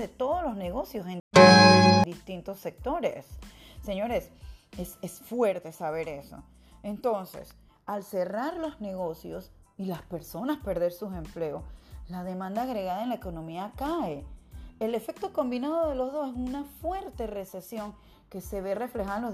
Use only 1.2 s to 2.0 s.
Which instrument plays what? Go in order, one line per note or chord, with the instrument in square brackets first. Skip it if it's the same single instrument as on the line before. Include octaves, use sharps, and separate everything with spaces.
[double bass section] G#2 [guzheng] F#3 [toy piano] F#4 C#5 [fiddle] G#5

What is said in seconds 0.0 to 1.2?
de todos los negocios en